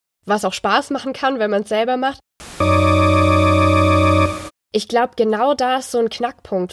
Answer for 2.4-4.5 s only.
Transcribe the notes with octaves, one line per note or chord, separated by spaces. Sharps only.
F#2 D#4 C#5 D5 D6 D#6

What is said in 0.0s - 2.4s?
was auch Spaß machen kann, wenn man es selber macht.